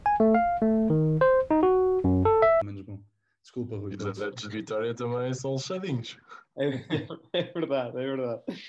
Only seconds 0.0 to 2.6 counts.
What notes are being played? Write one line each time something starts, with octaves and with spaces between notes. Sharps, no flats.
G#5
A3
F5
A3
D#3
C5
D#4
F#4
F#2
A4
E5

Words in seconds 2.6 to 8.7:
menos bom. Desculpa, Rui. E os adeptos de Vitória também são lixadinhos. É, é, verdade, é verdade.